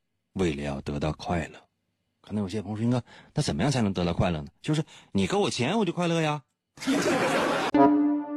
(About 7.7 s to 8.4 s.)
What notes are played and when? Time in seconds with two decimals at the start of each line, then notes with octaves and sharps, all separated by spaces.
7.74 C#3 D4